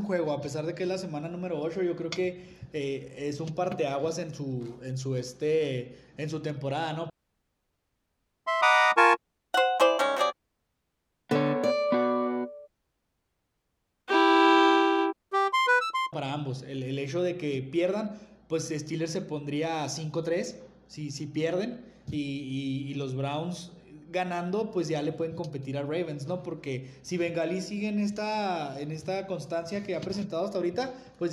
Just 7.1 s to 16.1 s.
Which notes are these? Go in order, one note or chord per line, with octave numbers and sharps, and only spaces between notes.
E5 C6
D#5 F#5 A#5 B5 D6 D#6
F4 A#4 G#5 A5 C#6
C5 F#5
E4 G#4 C5 D5
D#3 G3 G#3 C#4
C3 F#3 G#4 D5
D3 B3 C#5
D5
B3 F#4
E4 G4
G4
C6
B4
E6
C6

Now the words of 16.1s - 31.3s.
Para ambos. El, el hecho de que pierdan, pues Steelers se pondría 5-3 si, si pierden y, y- y los Browns ganando, pues ya le pueden competir a Ravens, ¿no? Porque si Bengali sigue en esta, en esta constancia que ha presentado hasta ahorita, pues